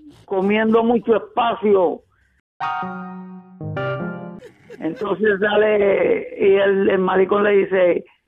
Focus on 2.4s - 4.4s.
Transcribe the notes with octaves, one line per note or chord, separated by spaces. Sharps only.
F#5 G5 A#5 C#6 D#6 F6
F#3
G#2 D#3
C3 G4 D5 F6
F3 G#3